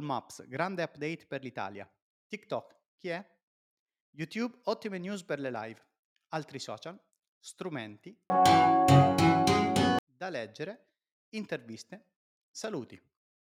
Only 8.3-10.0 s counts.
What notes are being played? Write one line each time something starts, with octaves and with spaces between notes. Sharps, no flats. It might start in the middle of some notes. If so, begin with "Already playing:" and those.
Already playing: F#3 C#4 F#4
E3
C#3 F#3 C#4 F#4
E3
G#3
F#3 B3 C#4 G#4